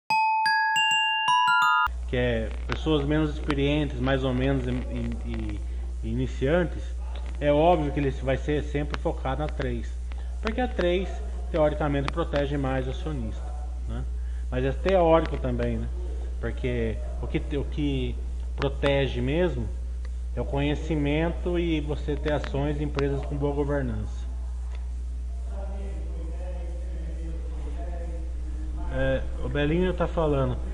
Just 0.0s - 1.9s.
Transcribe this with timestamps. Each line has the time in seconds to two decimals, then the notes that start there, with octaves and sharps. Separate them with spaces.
0.10 A5
0.46 G#6
0.76 F7
0.91 F7
1.28 B5
1.48 F6
1.62 D#6